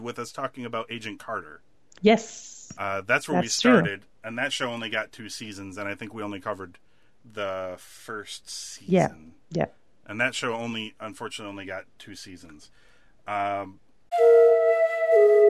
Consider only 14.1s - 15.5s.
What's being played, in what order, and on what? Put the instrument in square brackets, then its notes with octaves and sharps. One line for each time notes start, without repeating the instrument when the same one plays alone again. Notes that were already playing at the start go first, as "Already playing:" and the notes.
[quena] F5
[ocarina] A#4 [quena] E5
[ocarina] A#4
G#4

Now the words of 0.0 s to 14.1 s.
with us talking about Agent Carter. Yes. Uh, that's where we That's true. started, and that show only got two seasons, and I think we only covered the first season Yeah. Yeah. and that show only unfortunately only got two seasons um,